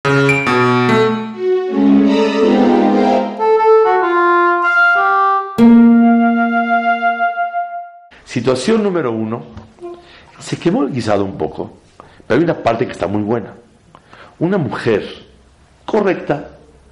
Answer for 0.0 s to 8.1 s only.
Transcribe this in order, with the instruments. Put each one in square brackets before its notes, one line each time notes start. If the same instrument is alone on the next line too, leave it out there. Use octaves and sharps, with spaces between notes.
[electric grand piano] C#3
D7
B2
A3
[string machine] F#4
G#3 A3 C#4
A4 D5 A#5 B5 D#6 E6
G#3 B3 C4 D#4 F4 G4
E4 G#4 A#4 C5 F5 G5
[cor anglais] A4
A4
F#4
F4
F5
G4
[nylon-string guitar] A#3 [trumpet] F5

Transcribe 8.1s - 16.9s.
Situación número uno, se quemó el guisado un poco, pero hay una parte que está muy buena. Una mujer correcta